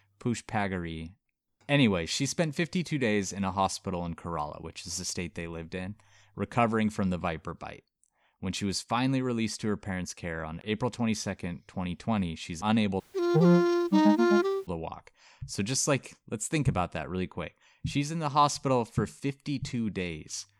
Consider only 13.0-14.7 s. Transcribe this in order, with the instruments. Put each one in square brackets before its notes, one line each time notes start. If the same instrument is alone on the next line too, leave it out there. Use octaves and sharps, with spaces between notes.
[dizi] G4
F4
[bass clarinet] D#3
[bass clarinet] F3 [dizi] F4 G4
[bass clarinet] G3 [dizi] D#4
[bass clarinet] G#3
[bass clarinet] A#3 [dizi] F4
[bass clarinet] G#3
[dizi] G4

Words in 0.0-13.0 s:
Pushpagari. Anyway, she spent 52 days in a hospital in Kerala, which is the state they lived in, recovering from the viper bite. When she was finally released to her parents' care on April 22nd, 2020, she's unable